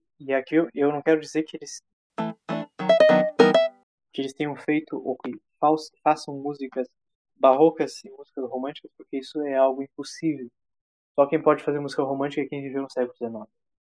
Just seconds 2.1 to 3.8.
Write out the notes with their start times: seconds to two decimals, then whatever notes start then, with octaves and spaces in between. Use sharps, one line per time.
2.18 E3 A3
2.49 E3 A3 D4
2.79 D#3 F#3
2.89 E5
3.00 D#5
3.09 D#3 F#3 B3 D4
3.39 E3 G3 B3 D#4 A#4
3.54 E5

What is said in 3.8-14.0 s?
que eles tenham feito ou que façam músicas barrocas e músicas românticas, porque isso é algo impossível. Só quem pode fazer música romântica é quem viveu no século XIX.